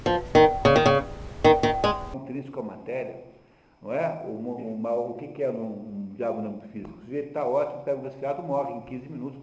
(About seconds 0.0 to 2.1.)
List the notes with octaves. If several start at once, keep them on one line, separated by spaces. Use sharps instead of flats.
F3
D#3
C#3
D#3
C#3
D#3
D#3
G#3